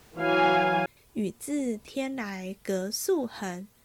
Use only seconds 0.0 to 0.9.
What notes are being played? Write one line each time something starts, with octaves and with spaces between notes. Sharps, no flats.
E3 F#3 F5 G#5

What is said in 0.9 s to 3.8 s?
雨自天来隔素痕。